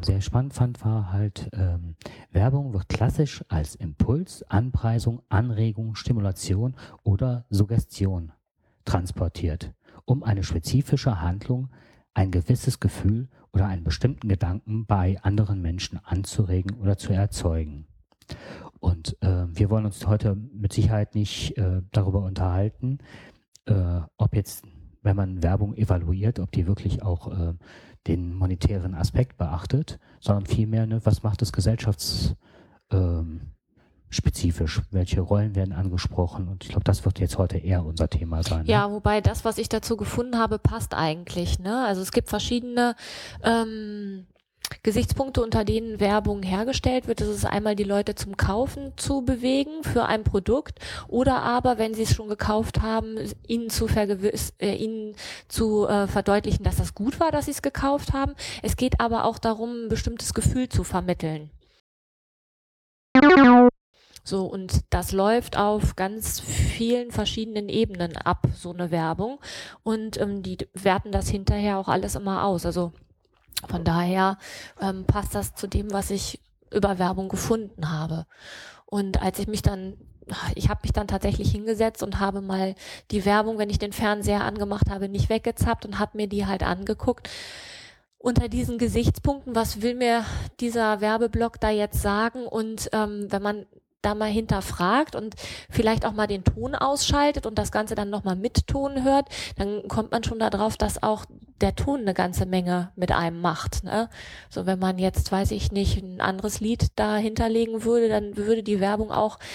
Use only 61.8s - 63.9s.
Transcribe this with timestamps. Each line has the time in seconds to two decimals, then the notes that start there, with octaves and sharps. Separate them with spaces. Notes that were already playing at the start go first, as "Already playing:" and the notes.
63.15 C4
63.22 D4
63.29 F#4
63.37 C#4
63.44 B3